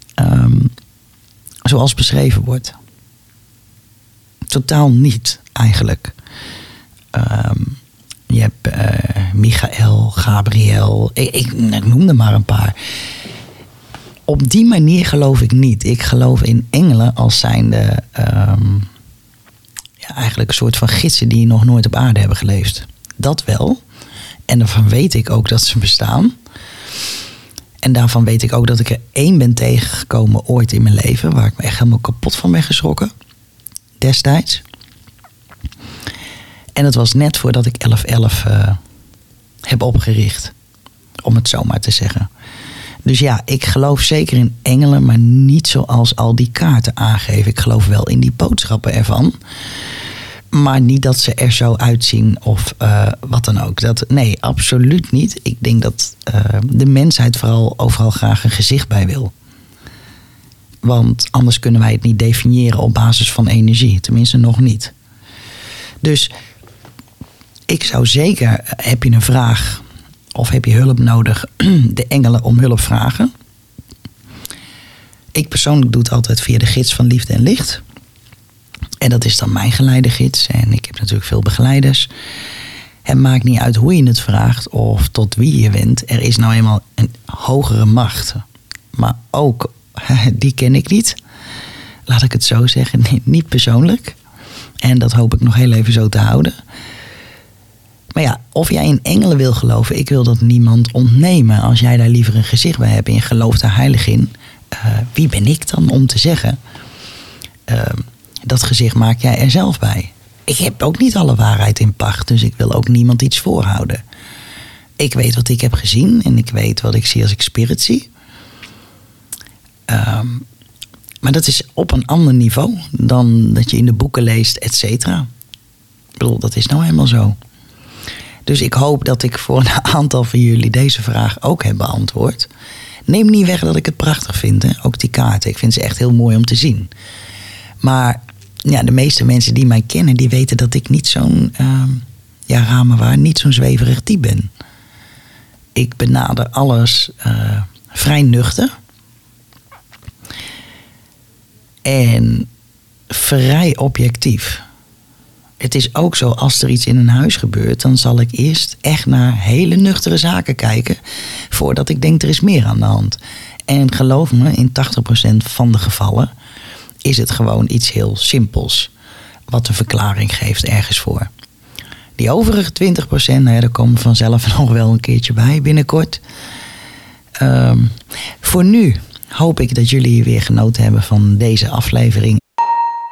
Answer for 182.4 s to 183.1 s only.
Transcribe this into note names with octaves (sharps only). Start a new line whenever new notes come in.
A#5